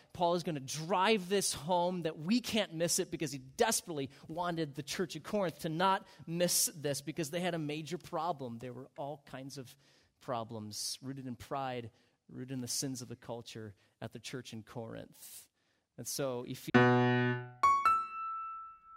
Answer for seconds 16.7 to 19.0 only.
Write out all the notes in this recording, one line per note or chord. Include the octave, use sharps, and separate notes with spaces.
B2
C#6
E6